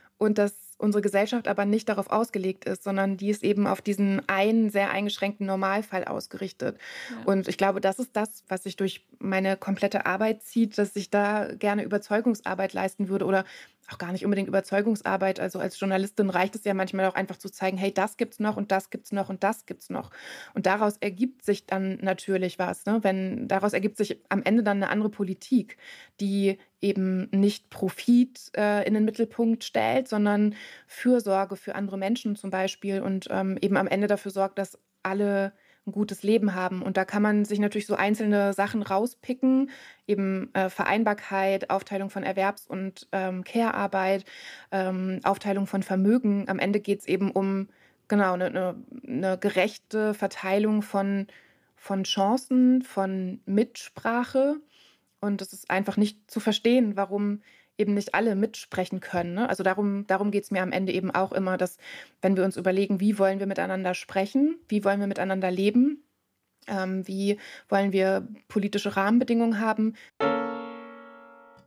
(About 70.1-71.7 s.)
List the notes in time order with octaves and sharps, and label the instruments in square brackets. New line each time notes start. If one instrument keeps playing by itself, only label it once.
[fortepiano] A#3 C#4 A4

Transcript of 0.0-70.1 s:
und dass unsere Gesellschaft aber nicht darauf ausgelegt ist, sondern die ist eben auf diesen einen sehr eingeschränkten Normalfall ausgerichtet. Ja. Und ich glaube, das ist das, was sich durch meine komplette Arbeit zieht, dass ich da gerne Überzeugungsarbeit leisten würde oder auch gar nicht unbedingt Überzeugungsarbeit. Also als Journalistin reicht es ja manchmal auch einfach zu zeigen, hey, das gibt's noch und das gibt's noch und das gibt's noch. Und daraus ergibt sich dann natürlich was. Ne? Wenn daraus ergibt sich am Ende dann eine andere Politik, die eben nicht Profit äh, in den Mittelpunkt stellt, sondern Fürsorge für andere Menschen zum Beispiel und ähm, eben am Ende dafür sorgt, dass alle ein gutes Leben haben. Und da kann man sich natürlich so einzelne Sachen rauspicken, eben äh, Vereinbarkeit, Aufteilung von Erwerbs- und ähm, Care-Arbeit, ähm, Aufteilung von Vermögen. Am Ende geht es eben um genau eine, eine, eine gerechte Verteilung von, von Chancen, von Mitsprache. Und es ist einfach nicht zu verstehen, warum eben nicht alle mitsprechen können. Ne? Also darum, darum geht es mir am Ende eben auch immer, dass wenn wir uns überlegen, wie wollen wir miteinander sprechen, wie wollen wir miteinander leben, ähm, wie wollen wir politische Rahmenbedingungen haben,